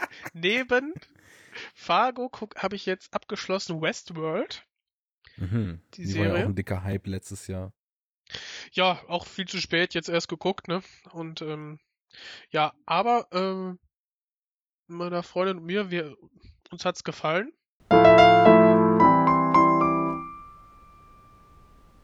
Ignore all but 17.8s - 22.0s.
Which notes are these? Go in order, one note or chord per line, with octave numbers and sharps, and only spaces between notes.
A2 F3 A3 E4 F5
E5
F5
A2 F3 A3 E4 E5
E3 G3 C4 E4 B5
C6
E3 G3 C4 E4 C6
D6